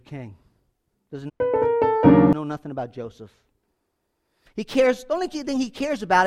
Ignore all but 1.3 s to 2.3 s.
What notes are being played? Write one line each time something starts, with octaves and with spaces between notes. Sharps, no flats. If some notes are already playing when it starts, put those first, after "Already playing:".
B4
A4
A#4
A4
D#2 C#3 F#3 A#3 D4 A#4